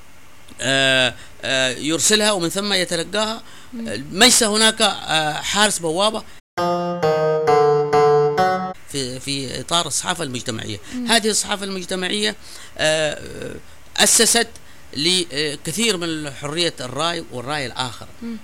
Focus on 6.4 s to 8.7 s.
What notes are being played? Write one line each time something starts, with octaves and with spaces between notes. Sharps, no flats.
F3
D#3
D3
D3
F#3